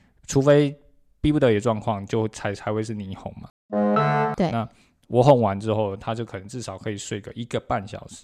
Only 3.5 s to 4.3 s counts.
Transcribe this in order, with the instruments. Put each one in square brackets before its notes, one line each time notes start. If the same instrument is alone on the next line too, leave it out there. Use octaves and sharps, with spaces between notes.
[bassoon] G#2 [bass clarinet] G#3
[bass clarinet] D3 [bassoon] A3 [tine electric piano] E6